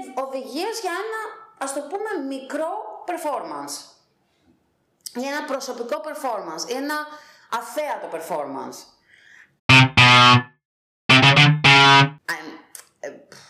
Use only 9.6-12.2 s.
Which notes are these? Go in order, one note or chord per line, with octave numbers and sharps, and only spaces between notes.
C3
B2
C3
C#3
D3
C#3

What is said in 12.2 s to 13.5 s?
Ε,